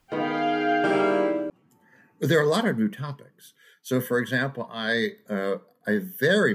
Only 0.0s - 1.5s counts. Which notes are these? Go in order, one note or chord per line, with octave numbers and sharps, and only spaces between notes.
D#3 B3 G#4 F5 G5
G3 A#3 E4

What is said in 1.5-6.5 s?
There are a lot of new topics. So, for example, I uh, I very